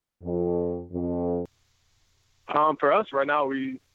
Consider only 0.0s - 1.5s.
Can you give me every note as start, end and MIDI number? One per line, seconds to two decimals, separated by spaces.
0.23 0.83 41
0.92 1.42 41